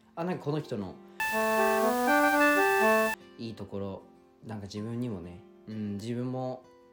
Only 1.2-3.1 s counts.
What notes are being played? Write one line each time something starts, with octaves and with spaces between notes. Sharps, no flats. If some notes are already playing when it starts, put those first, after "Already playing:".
Already playing: A5
A3
G4
B3
D4 G5
G5
D4
A5
G4
A3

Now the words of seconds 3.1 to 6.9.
いいところなんか自分にもね、うん、自分も、